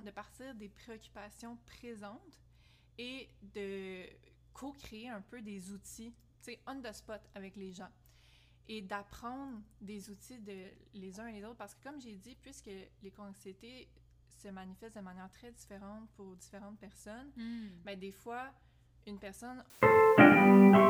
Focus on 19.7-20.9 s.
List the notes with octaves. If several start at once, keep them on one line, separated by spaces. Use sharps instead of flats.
A4 C5
G#3 D4 F4 D#5 G5
G3 B3 G5
G4 E5 C6 C#6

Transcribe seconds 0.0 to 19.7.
de partir des préoccupations présentes et de co-créer un peu des outils, sais, on the spot avec les gens. Et d'apprendre des outils de les uns et les autres. Parce que comme j'ai dit, puisque l'éco-anxiété se manifeste de manière très différente pour différentes personnes, ben des fois, une personne